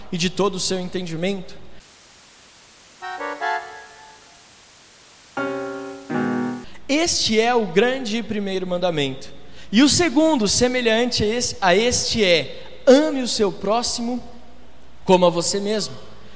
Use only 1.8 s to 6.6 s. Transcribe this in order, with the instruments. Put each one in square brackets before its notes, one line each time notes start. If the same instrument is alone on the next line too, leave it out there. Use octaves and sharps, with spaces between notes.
[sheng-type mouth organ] F#4 G5 A#5 E6
D4 A#4 B4 C#5
F#4 A4 F5 G#5 A5 B5
[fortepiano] C3 C#4 F6
[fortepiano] G#2 D#3 [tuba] B2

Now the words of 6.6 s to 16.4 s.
Este é o grande e primeiro mandamento. E o segundo, semelhante a, a este, é: ame o seu próximo como a você mesmo.